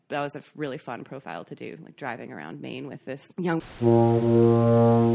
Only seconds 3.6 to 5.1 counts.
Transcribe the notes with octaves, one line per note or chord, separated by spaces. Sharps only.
A#2
A#2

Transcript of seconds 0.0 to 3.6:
That was a really fun profile to do, like driving around Maine with this young